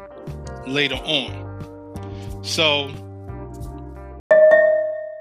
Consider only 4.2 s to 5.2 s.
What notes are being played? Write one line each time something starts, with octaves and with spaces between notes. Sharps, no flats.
D#5
E5